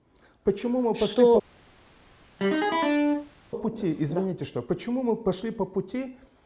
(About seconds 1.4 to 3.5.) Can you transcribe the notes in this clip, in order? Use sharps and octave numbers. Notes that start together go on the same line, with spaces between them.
G3
D#4
G#4
E4
D4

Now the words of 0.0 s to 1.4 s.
Почему мы пошли что...